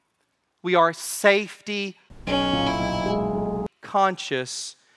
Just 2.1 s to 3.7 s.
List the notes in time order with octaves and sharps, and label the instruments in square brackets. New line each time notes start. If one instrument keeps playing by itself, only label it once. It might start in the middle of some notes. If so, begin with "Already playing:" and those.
[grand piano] B1 [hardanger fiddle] C#4
[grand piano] A#2
[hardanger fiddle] E4
[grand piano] B1
G#3
B1